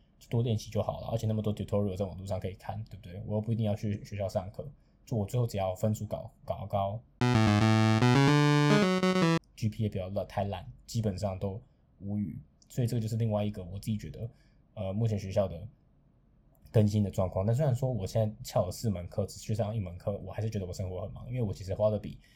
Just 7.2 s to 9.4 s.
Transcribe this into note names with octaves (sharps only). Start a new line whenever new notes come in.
B2
A2
G#2
A2
B2
C#3
D3
G#3
F#3
F#3
F#3
E3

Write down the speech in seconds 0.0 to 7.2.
就多练习就好了。而且那么多 tutorial 在网络上可以看，对不对？我又不一定要去学校上课，就我最后只要分数搞搞高